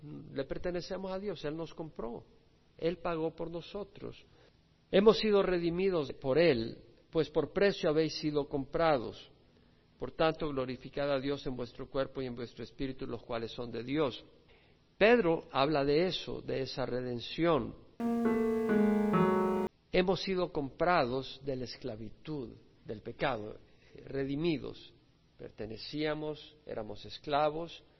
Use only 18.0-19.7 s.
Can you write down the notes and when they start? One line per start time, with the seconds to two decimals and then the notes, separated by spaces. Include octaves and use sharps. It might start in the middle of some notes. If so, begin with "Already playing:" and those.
Already playing: A#3
18.25 A3
18.69 G#3
19.13 F#3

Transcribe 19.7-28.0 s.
Hemos sido comprados de la esclavitud, del pecado, redimidos. Pertenecíamos, éramos esclavos